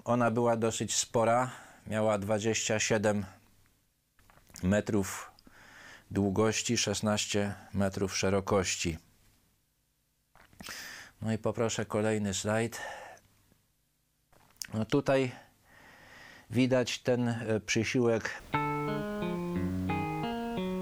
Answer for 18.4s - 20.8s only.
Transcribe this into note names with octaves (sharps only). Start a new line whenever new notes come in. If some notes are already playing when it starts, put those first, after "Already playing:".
D3 A4
G#3
F3
F#2
D#3 G#4
A#3
F#3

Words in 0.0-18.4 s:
Ona była dosyć spora, miała 27 metrów długości, 16 metrów szerokości. No i poproszę kolejny slajd. No tutaj widać ten e, przysiłek